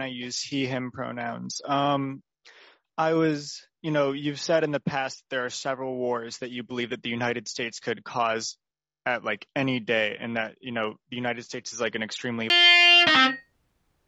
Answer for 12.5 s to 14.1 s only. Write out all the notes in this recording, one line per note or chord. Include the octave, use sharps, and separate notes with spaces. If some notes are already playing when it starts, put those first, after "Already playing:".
Already playing: F4
D#4
C4